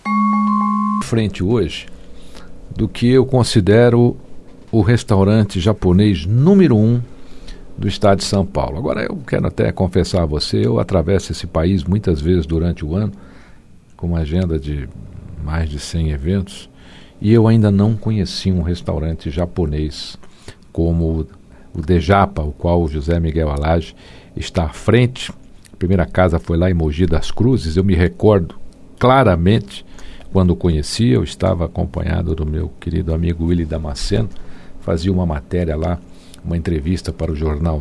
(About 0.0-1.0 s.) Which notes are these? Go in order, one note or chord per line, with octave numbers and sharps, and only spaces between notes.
G#3 C#6
G#3
C6
G#3